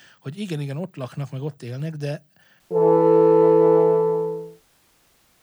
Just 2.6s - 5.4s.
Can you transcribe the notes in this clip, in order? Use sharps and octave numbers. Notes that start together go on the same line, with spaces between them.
E3 A4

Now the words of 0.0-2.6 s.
Hogy igen, igen, ott laknak, meg ott élnek, de